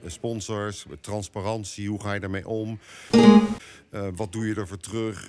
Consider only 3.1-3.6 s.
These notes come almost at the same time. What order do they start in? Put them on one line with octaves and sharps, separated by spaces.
A#3 G#4 G#3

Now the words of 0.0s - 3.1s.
Sponsors, transparantie, hoe ga je daarmee om?